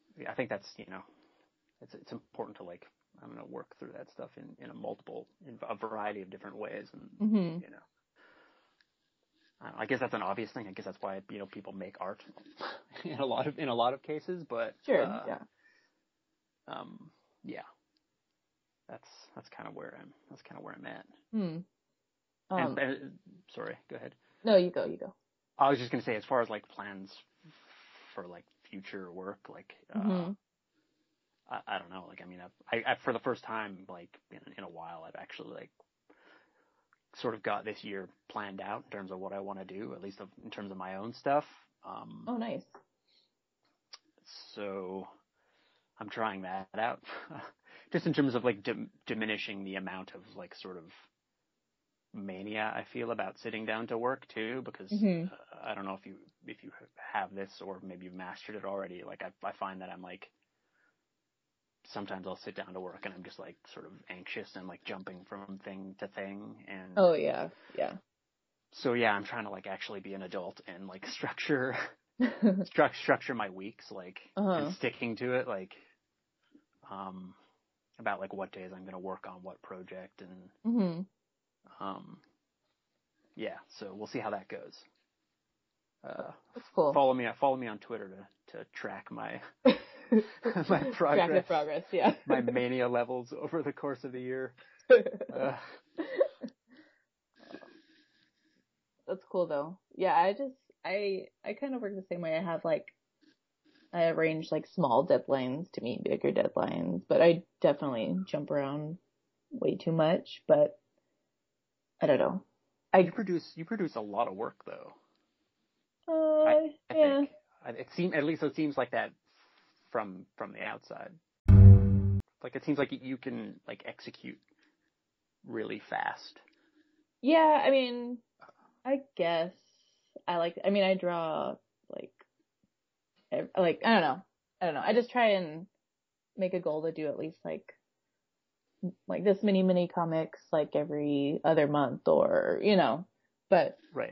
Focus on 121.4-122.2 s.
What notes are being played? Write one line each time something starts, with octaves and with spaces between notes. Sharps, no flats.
G2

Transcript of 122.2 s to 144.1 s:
Like it seems like you can like execute really fast. Yeah, I mean, I guess I like. I mean, I draw like, like I don't know. I don't know. I just try and make a goal to do at least like, like this many mini comics like every other month or you know. But Right.